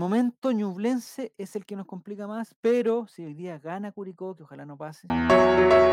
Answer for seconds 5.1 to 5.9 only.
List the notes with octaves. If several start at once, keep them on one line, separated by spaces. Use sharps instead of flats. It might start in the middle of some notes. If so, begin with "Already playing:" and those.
Already playing: E2
F#3 C#5 E5
F#3
C#5 E5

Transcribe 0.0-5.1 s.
momento. Ñublense es el que nos complica más, pero si hoy día gana Curicó, que ojalá no pase,